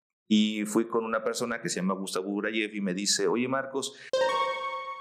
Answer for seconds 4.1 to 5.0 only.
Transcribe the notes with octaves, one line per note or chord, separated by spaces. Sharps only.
C5
A#5
C#6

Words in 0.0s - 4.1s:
Y fui con una persona que se llama Gustavo Urayev y me dice, oye Marcos,